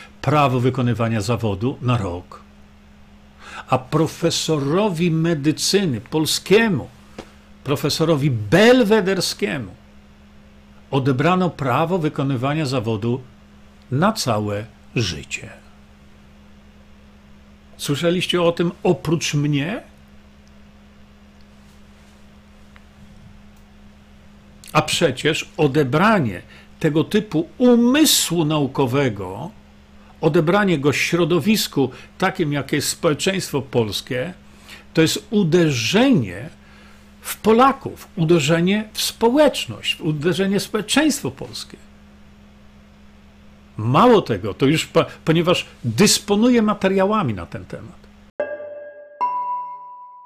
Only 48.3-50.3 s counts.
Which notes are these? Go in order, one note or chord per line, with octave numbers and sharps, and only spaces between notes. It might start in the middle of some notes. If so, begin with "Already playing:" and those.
D5
B5